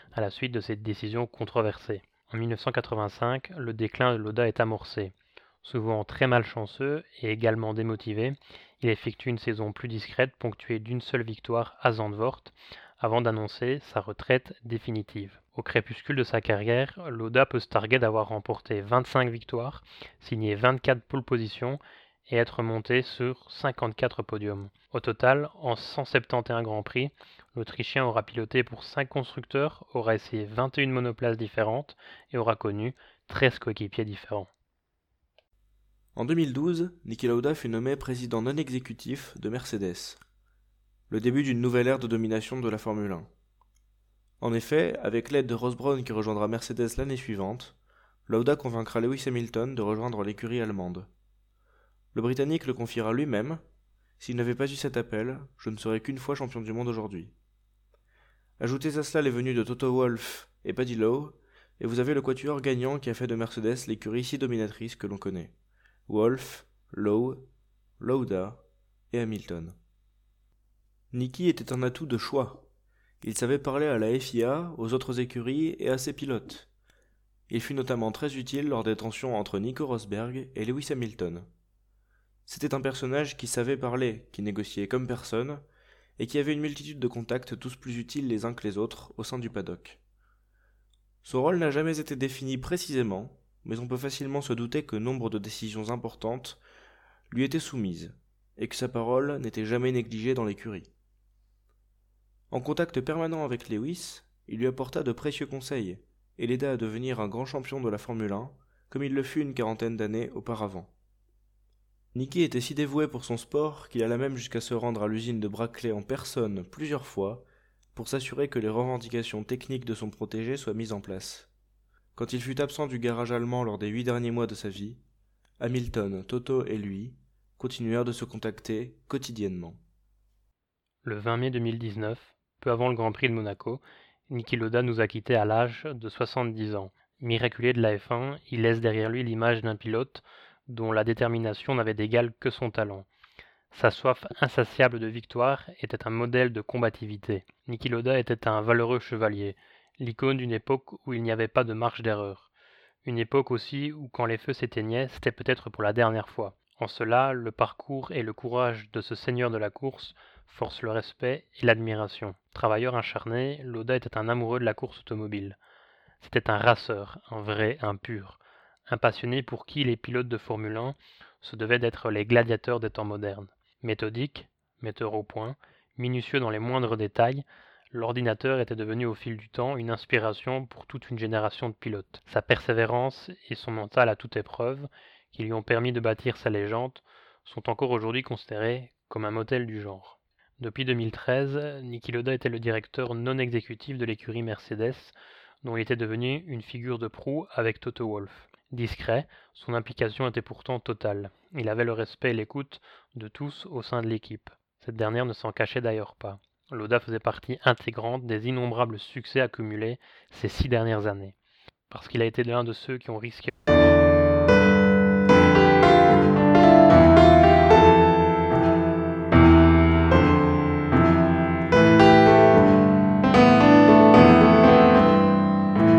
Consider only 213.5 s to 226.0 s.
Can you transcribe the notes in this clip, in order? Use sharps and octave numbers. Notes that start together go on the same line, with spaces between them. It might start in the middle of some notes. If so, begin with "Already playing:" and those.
E2 D3 D5
G2 D3 B4
F2 D3 B4
G4
F4
G2 D3
D4
F4
E4
E2 C3 E3 E4
F4
G4
F2 E3 A4
F2 C3 E3
E2 C3 E3
F2 D3 C5
F2 C3 E3
A2 E3 B4
G4
A3
G2 D3
C4
A2 E3 B3
D4
A3
F2 C3 E3 B3
A3
C4
B3
G2 E3 C4
A2 E3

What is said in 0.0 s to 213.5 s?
à la suite de cette décision controversée. En 1985, le déclin de Loda est amorcé. Souvent très malchanceux et également démotivé, il effectue une saison plus discrète ponctuée d'une seule victoire à Zandvoort avant d'annoncer sa retraite définitive. Au crépuscule de sa carrière, Loda peut se targuer d'avoir remporté 25 victoires, signé 24 pole positions et être monté sur 54 podiums. Au total, en 171 Grands Prix, l'Autrichien aura piloté pour 5 constructeurs, aura essayé 21 monoplaces différentes et aura connu 13 coéquipiers différents. En 2012, Niki Lauda fut nommé président non exécutif de Mercedes. Le début d'une nouvelle ère de domination de la Formule 1. En effet, avec l'aide de Ross qui rejoindra Mercedes l'année suivante, Lauda convaincra Lewis Hamilton de rejoindre l'écurie allemande. Le Britannique le confiera lui-même S'il n'avait pas eu cet appel, je ne serais qu'une fois champion du monde aujourd'hui. Ajoutez à cela les venues de Toto Wolff et Paddy Lowe, et vous avez le quatuor gagnant qui a fait de Mercedes l'écurie si dominatrice que l'on connaît. Wolff, Lowe, Lauda et Hamilton. Nicky était un atout de choix. Il savait parler à la FIA, aux autres écuries et à ses pilotes. Il fut notamment très utile lors des tensions entre Nico Rosberg et Lewis Hamilton. C'était un personnage qui savait parler, qui négociait comme personne, et qui avait une multitude de contacts tous plus utiles les uns que les autres au sein du paddock. Son rôle n'a jamais été défini précisément, mais on peut facilement se douter que nombre de décisions importantes lui étaient soumises, et que sa parole n'était jamais négligée dans l'écurie. En contact permanent avec Lewis, il lui apporta de précieux conseils, et l'aida à devenir un grand champion de la Formule 1, comme il le fut une quarantaine d'années auparavant. Nicky était si dévoué pour son sport qu'il alla même jusqu'à se rendre à l'usine de Brackley en personne plusieurs fois pour s'assurer que les revendications techniques de son protégé soient mises en place. Quand il fut absent du garage allemand lors des huit derniers mois de sa vie, Hamilton, Toto et lui continuèrent de se contacter quotidiennement. Le 20 mai 2019, peu avant le Grand Prix de Monaco, Niki Loda nous a quittés à l'âge de 70 ans. Miraculé de la F1, il laisse derrière lui l'image d'un pilote dont la détermination n'avait d'égal que son talent. Sa soif insatiable de victoire était un modèle de combativité. Niki Loda était un valeureux chevalier, l'icône d'une époque où il n'y avait pas de marge d'erreur. Une époque aussi où quand les feux s'éteignaient, c'était peut-être pour la dernière fois. En cela, le parcours et le courage de ce seigneur de la course forcent le respect et l'admiration. Travailleur acharné, Loda était un amoureux de la course automobile. C'était un raceur, un vrai, un pur un passionné pour qui les pilotes de Formule 1 se devaient d'être les gladiateurs des temps modernes. Méthodique, metteur au point, minutieux dans les moindres détails, l'ordinateur était devenu au fil du temps une inspiration pour toute une génération de pilotes. Sa persévérance et son mental à toute épreuve, qui lui ont permis de bâtir sa légende, sont encore aujourd'hui considérés comme un modèle du genre. Depuis 2013, Niki Loda était le directeur non exécutif de l'écurie Mercedes, dont il était devenu une figure de proue avec Toto Wolff. Discret, son implication était pourtant totale. Il avait le respect et l'écoute de tous au sein de l'équipe. Cette dernière ne s'en cachait d'ailleurs pas. Loda faisait partie intégrante des innombrables succès accumulés ces six dernières années. Parce qu'il a été l'un de ceux qui ont risqué